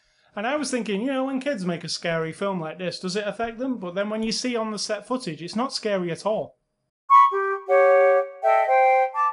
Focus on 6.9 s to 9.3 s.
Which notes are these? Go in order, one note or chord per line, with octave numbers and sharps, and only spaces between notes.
B5 C#6
G4
G4 C#5 F#5
A4 D#5 E5 G5
C5 G5
A5 D6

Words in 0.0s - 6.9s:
And I was thinking, you know, when kids make a scary film like this, does it affect them? But then when you see on the set footage, it's not scary at all.